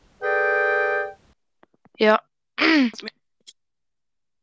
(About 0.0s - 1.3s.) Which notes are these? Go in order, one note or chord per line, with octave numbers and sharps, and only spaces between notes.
G#4 A4 B4 D5 G5